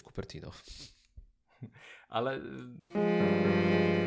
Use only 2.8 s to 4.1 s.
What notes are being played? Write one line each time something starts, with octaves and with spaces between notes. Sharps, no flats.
F3 G#3
G2
G2
G#3